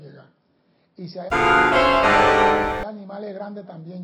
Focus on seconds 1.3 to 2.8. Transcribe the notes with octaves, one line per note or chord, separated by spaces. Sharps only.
B2 D3 F3 G#4 F5
C#4 C5 E5
G#2 D3 G3 A4 D5 D#5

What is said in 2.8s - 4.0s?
animales grandes también